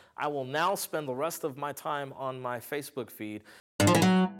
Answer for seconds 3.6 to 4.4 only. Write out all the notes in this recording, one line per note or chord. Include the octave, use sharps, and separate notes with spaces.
G2
F3
E3
F#3